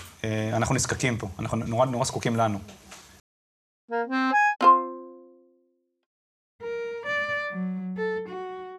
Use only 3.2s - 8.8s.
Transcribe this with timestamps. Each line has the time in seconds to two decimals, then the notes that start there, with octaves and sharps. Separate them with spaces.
3.91 A#3
4.07 C4
4.33 G#5
4.61 C4 F4 C5
6.62 A#4
7.06 D5
7.50 F#3
7.97 A4
8.29 F#4